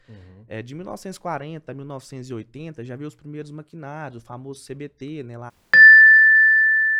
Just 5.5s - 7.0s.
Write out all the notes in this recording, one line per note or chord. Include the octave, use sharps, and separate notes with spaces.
A6